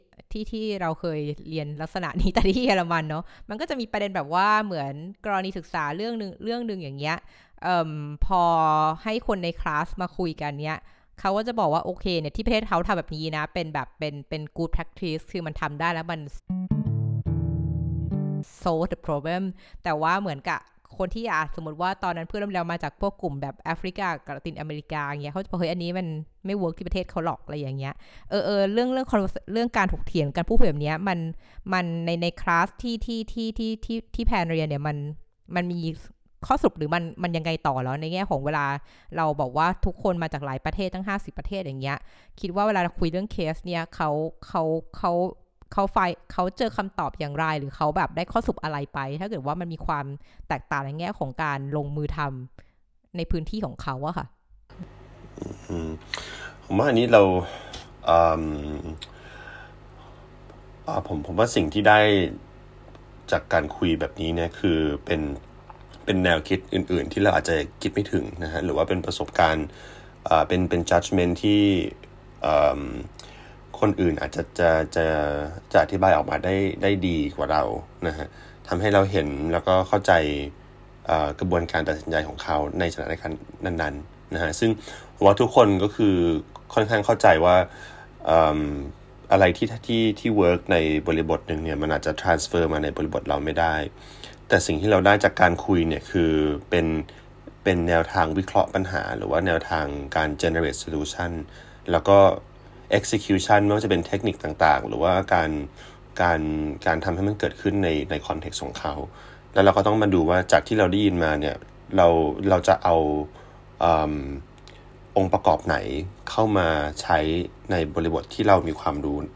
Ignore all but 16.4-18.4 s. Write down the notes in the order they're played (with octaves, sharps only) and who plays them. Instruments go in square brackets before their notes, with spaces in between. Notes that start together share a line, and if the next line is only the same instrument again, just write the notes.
[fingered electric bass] F#3
D3 G#3 A3
A2 D3
E2 A#2 D3 E3
D3 G3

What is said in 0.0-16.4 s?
ที่ที่เราเคยเรียนลักษณะนี้แต่ที่เยอรมันเนาะมันก็จะมีประเด็นแบบว่าเหมือนกรณีศึกษาเรื่องหนึ่งเรื่องหนึ่งอย่างเงี้ยออพอให้คนในคลาสมาคุยกันเนี้ย เขาก็จะบอกว่า โอเคเนี่ยที่ประเทศเขาทำแบบนี้นะ เป็นแบบเป็นเป็น good practice คือมันทำได้แล้วมัน